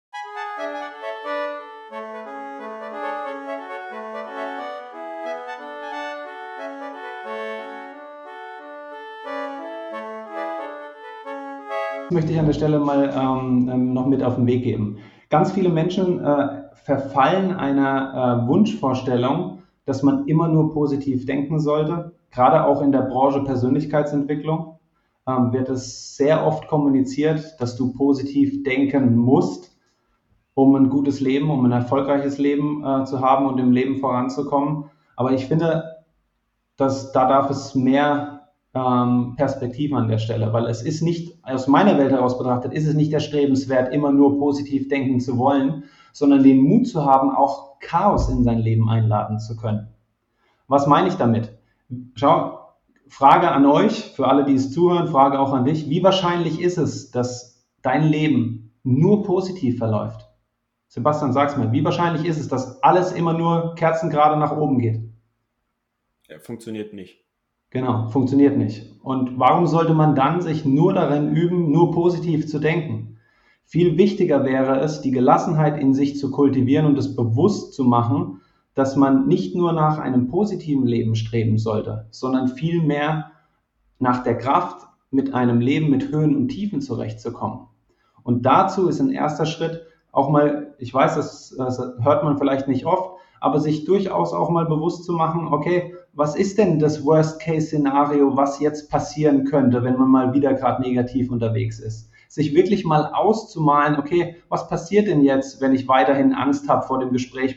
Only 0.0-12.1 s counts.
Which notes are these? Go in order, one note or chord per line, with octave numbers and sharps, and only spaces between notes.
G#5 B5
G#4
F#5 A5
D4 E5 G#5
G#5
D5 F#5
A4
C#5 E5
D4 B4 D5
A4
A3 A4 C#5
B4
C#4 G#4
A3 B4
B4 D5
D4 G#4
A4 C#5
C#4 A4 C#5
C#5 E5
F#4 A4
A4 C#5
A3 B4
B4 D5
C#4 F#4 A4
C#5 E5
B3 D5 F#5
E4 G#4
B3 E5 G#5
F#5 A5
D4 A4
G#5
D4 F#5 A5
F#4 A4
C#4 E5 G#5
B4 D5
F#4 A4
B4
A3 A4 C#5
C#4 F#4
D4
F#4 A4
D4
A4
C#4 B4 D5
E4 A4
A3 A4 C#5
E4 G#4
B4 D5
D4 A4 C#5
A4
A4
B4
C#4 A4 C#5
G#4
C#5 E5
C#4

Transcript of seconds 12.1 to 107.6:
möchte ich an der Stelle mal ähm, ähm noch mit auf den Weg geben. Ganz viele Menschen äh, verfallen einer äh, Wunschvorstellung, dass man immer nur positiv denken sollte. Gerade auch in der Branche Persönlichkeitsentwicklung ähm, wird es sehr oft kommuniziert, dass du positiv denken musst, um ein gutes Leben, um ein erfolgreiches Leben äh, zu haben und im Leben voranzukommen. Aber ich finde, dass da darf es mehr ähm, Perspektive an der Stelle, weil es ist nicht, aus meiner Welt heraus betrachtet, ist es nicht erstrebenswert, immer nur positiv denken zu wollen, sondern den Mut zu haben, auch Chaos in sein Leben einladen zu können. Was meine ich damit? Schau, Frage an euch, für alle, die es zuhören, Frage auch an dich. Wie wahrscheinlich ist es, dass dein Leben nur positiv verläuft? Sebastian, sag's mir, wie wahrscheinlich ist es, dass alles immer nur kerzengerade nach oben geht? Ja, funktioniert nicht. Genau, funktioniert nicht. Und warum sollte man dann sich nur darin üben, nur positiv zu denken? Viel wichtiger wäre es, die Gelassenheit in sich zu kultivieren und es bewusst zu machen, dass man nicht nur nach einem positiven Leben streben sollte, sondern vielmehr nach der Kraft, mit einem Leben mit Höhen und Tiefen zurechtzukommen. Und dazu ist ein erster Schritt auch mal, ich weiß, das, das hört man vielleicht nicht oft, aber sich durchaus auch mal bewusst zu machen, okay, was ist denn das Worst-Case-Szenario, was jetzt passieren könnte, wenn man mal wieder gerade negativ unterwegs ist? Sich wirklich mal auszumalen, okay, was passiert denn jetzt, wenn ich weiterhin Angst habe vor dem Gespräch